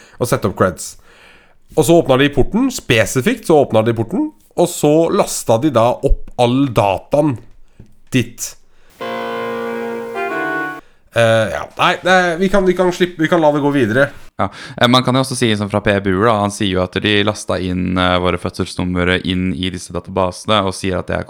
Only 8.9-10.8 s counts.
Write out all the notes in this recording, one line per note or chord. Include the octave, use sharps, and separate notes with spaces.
A#2 C#3 A#3 A#4 C5
F4 G4
D3 D#3 E4 F#4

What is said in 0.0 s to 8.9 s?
å sette opp creds. Og så åpna de porten, spesifikt så åpna de porten, og så lasta de da opp all dataen ditt.